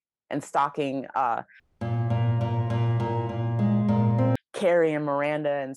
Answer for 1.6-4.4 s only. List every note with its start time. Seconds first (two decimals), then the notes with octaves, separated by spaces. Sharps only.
1.81 A#2
2.10 A#2
2.41 A#2
2.70 A#2
3.00 A#2
3.29 A#2
3.59 G#3
3.88 A#2
4.18 C4